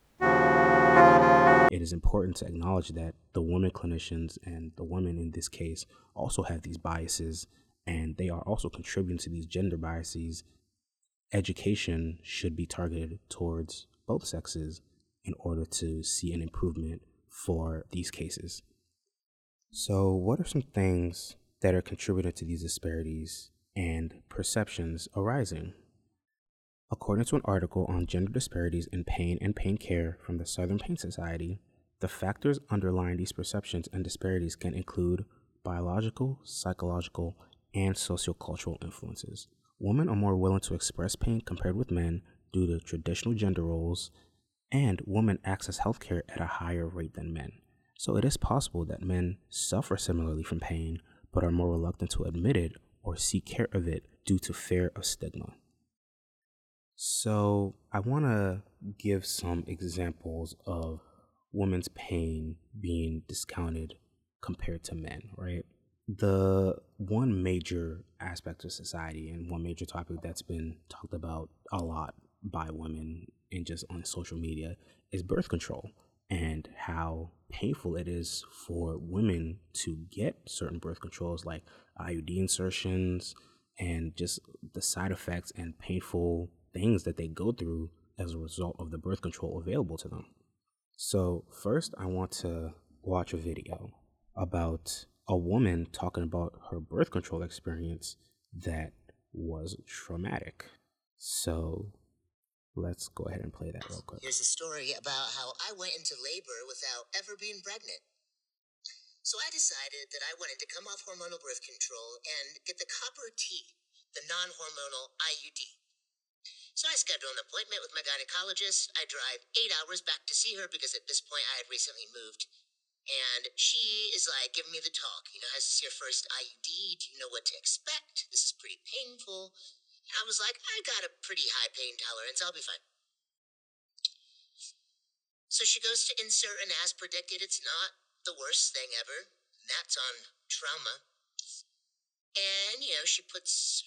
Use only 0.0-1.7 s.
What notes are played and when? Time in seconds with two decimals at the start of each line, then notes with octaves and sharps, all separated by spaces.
0.21 D#2 C#3 F3 F#4
0.96 F4
1.21 F4
1.46 F#4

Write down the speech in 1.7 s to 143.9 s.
it is important to acknowledge that the women clinicians and the women in this case also have these biases and they are also contributing to these gender biases. Education should be targeted towards both sexes in order to see an improvement for these cases. So, what are some things that are contributing to these disparities and perceptions arising? According to an article on gender disparities in pain and pain care from the Southern Pain Society, the factors underlying these perceptions and disparities can include biological, psychological, and sociocultural influences. Women are more willing to express pain compared with men due to traditional gender roles, and women access healthcare at a higher rate than men. So it is possible that men suffer similarly from pain, but are more reluctant to admit it or seek care of it due to fear of stigma. So, I want to give some examples of women's pain being discounted compared to men, right? The one major aspect of society and one major topic that's been talked about a lot by women and just on social media is birth control and how painful it is for women to get certain birth controls like IUD insertions and just the side effects and painful things that they go through as a result of the birth control available to them. So, first, I want to watch a video about a woman talking about her birth control experience that was traumatic. So, Let's go ahead and play that real quick. Here's a story about how I went into labor without ever being pregnant. So I decided that I wanted to come off hormonal birth control and get the copper T, the non hormonal IUD. So I schedule an appointment with my gynecologist. I drive eight hours back to see her because at this point I had recently moved. And she is like giving me the talk. You know, this your first IUD? Do you know what to expect? This is pretty painful. I was like, I got a pretty high pain tolerance. I'll be fine. So she goes to insert, and as predicted, it's not the worst thing ever. That's on trauma. And, you know, she puts